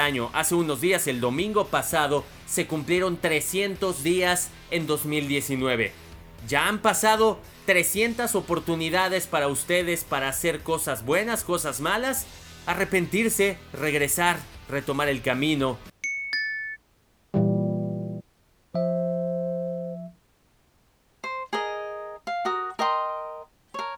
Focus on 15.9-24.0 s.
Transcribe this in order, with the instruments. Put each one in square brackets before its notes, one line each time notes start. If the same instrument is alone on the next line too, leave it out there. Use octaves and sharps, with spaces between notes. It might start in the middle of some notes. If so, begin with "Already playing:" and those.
[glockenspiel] C#7
A6
[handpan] A#2 E3 G3
[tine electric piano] F3 E5 [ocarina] C5
[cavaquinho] C5
G#4 A#4 D#5
F5
F#4 A#4 D#6
A#4 D#5 G5 C6
A#4 C#5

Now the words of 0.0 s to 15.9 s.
año. Hace unos días, el domingo pasado, se cumplieron 300 días en 2019. Ya han pasado 300 oportunidades para ustedes para hacer cosas buenas, cosas malas, arrepentirse, regresar, retomar el camino,